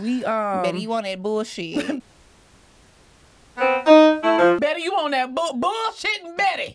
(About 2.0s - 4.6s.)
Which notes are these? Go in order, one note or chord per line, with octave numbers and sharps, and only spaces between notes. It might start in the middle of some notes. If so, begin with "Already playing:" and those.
B3 C4
D#4
A3 E4
F3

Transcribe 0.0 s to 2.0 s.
We um. Betty, you want that bullshit?